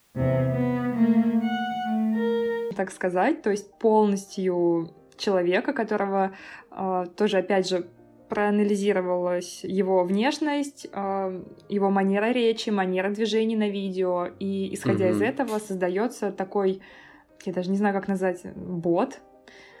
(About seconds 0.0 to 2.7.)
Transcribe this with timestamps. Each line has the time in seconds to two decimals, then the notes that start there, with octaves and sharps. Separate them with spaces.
0.16 E2 C3
0.50 B3
0.94 A3 A#3
1.42 F#5
1.85 A3
2.14 A#4